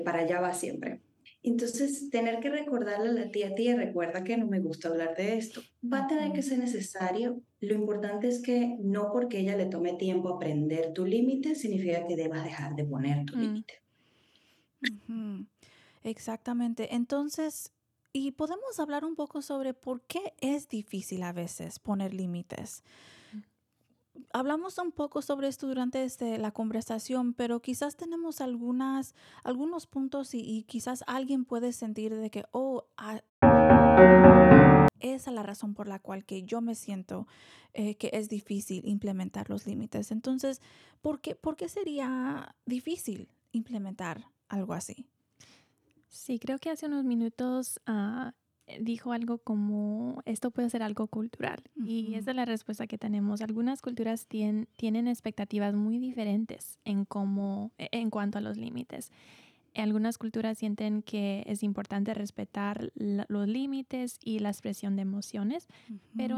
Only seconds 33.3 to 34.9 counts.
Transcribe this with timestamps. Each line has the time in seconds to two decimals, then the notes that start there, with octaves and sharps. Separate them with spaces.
33.42 D#2
33.70 D#2
33.97 F#3
34.24 D#2
34.51 D3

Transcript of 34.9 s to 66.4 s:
esa es la razón por la cual que yo me siento eh, que es difícil implementar los límites. Entonces, ¿por qué, ¿por qué sería difícil implementar algo así? Sí, creo que hace unos minutos ah, dijo algo como esto puede ser algo cultural y esa es la respuesta que tenemos. Algunas culturas tienen expectativas muy diferentes en cómo, e, en cuanto a los límites. Algunas culturas sienten que es importante respetar los límites y la expresión de emociones, pero